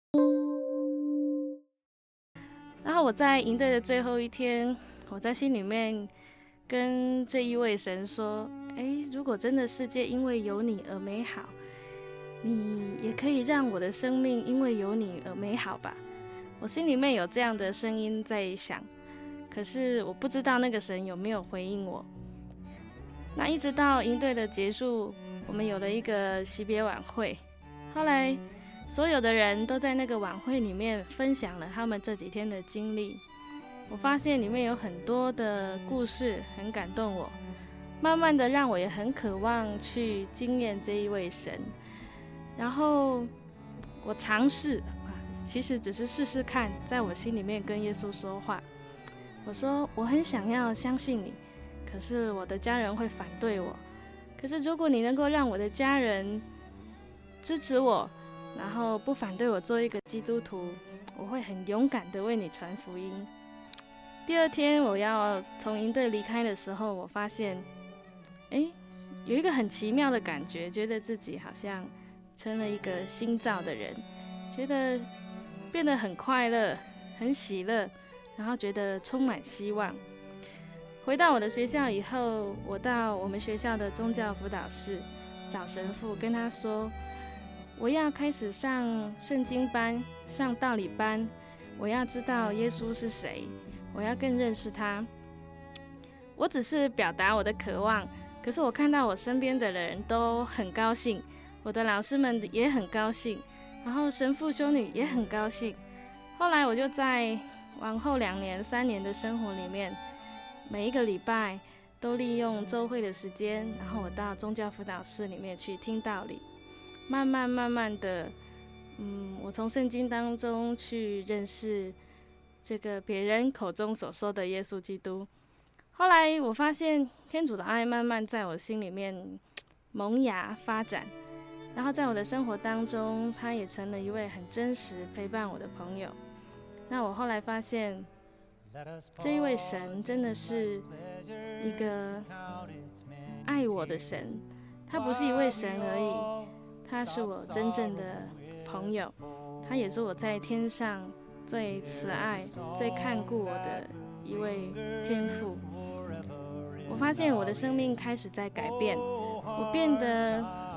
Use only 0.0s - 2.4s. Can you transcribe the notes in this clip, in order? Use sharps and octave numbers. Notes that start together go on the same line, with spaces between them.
D4 C5